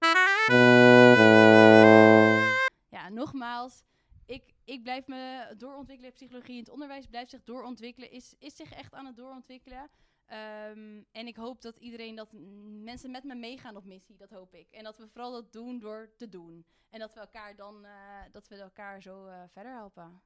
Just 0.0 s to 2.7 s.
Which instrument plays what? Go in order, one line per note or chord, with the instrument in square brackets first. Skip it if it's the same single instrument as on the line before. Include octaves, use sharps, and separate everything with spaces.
[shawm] E4
F#4
G4
A4
[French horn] B2 [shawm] B4
[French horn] A2
[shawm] C5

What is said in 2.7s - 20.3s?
ja, nogmaals, ik, ik blijf me doorontwikkelen. Psychologie in het onderwijs blijft zich doorontwikkelen. Is, is zich echt aan het doorontwikkelen. Ehm, en ik hoop dat iedereen dat mensen met me meegaan op missie. Dat hoop ik. En dat we vooral dat doen door te doen. En dat we elkaar dan eh, dat we elkaar zo eh, verder helpen.